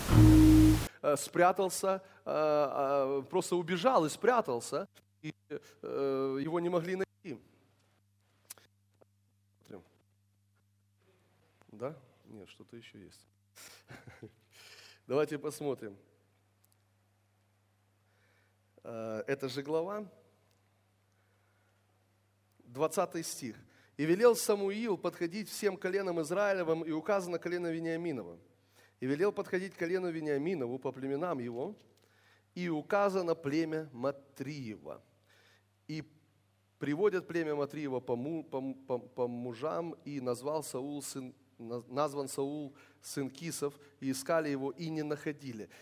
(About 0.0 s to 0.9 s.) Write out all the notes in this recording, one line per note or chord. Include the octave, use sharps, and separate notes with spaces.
A1 D#4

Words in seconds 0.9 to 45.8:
э, спрятался, э, э, просто убежал и спрятался, и его не могли найти. Да? Нет, что-то еще есть. Давайте посмотрим. Э, эта же глава, 20 стих. «И велел Самуил подходить всем коленам Израилевым, и указано колено Вениаминовым. И велел подходить колену Вениаминову по племенам его, и указано племя Матриева. И приводят племя Матриева по, му, по, по, по мужам, и назвал Саул сын назван Саул, сын Кисов, и искали его, и не находили.